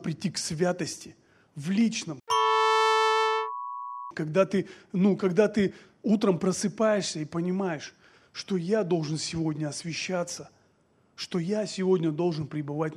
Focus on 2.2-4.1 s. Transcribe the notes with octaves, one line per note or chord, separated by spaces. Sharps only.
A4 B5 C#6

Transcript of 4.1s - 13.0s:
когда ты, ну, когда ты утром просыпаешься и понимаешь, что я должен сегодня освещаться, что я сегодня должен пребывать